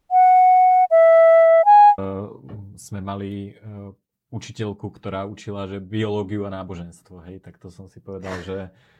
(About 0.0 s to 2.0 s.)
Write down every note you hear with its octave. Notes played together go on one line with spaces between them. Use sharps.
F#5
E5
G#5